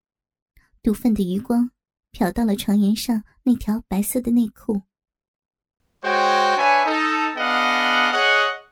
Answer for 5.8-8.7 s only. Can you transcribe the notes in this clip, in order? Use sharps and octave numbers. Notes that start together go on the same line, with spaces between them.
G#3 F#4 C5 C#5 G5
D4 B4 C#5 E5 G#5
D#4 A4
B3 D4 G#4 D#5 F5 F#5
G#4 C#5 D#5 F#5